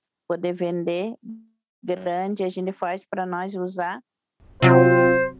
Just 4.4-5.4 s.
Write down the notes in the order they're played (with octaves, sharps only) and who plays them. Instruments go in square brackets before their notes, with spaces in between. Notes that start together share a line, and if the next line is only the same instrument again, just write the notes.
[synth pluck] C3 F#3 [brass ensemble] C4 F4 [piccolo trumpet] C5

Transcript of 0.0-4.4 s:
poder vender. Grande a gente faz para nós usar,